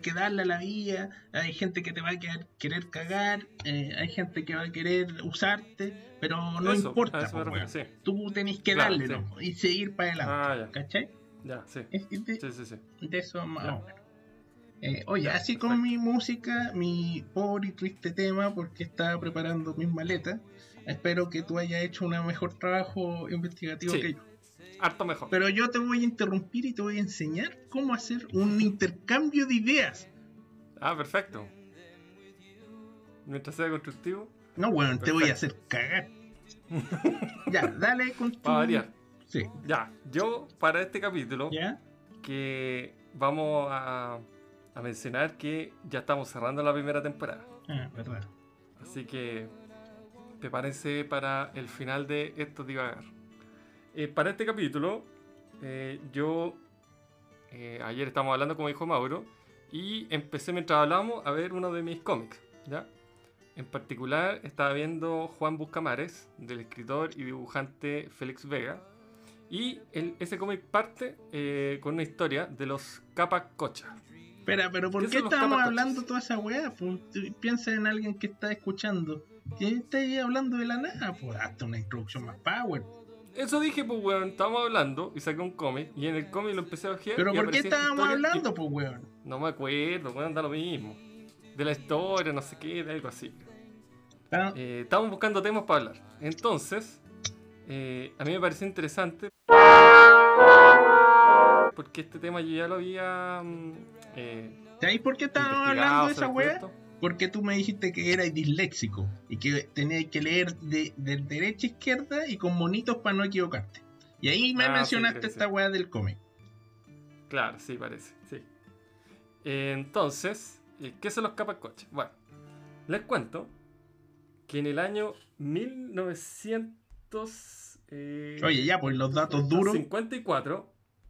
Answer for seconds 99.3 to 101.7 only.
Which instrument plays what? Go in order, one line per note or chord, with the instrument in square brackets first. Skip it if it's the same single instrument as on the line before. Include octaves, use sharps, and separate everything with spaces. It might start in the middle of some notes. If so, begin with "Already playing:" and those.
[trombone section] D#2 D#3 G#3 A#3 A#4
E2 C3 F3 B3 B4
A#3 A#4
B1 B2 G#3 C4